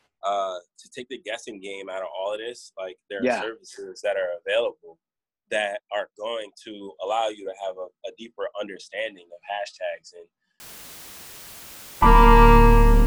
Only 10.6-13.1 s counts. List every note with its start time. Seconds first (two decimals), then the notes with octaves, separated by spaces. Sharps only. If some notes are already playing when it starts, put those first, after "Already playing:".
12.02 D1 A#3 A5 B5 D6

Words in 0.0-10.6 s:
uh, to take the guessing game out of all of this. Like there are Yeah. services that are available that are going to allow you to have a, a deeper understanding of hashtags, and